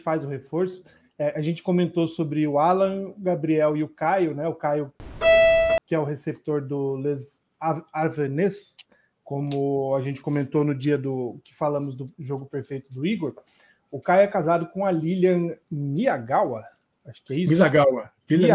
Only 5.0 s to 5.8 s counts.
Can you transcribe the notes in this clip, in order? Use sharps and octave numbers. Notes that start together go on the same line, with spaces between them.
E5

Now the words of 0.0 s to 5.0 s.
faz o reforço. É, a gente comentou sobre o Alan, o Gabriel e o Caio, né? O Caio,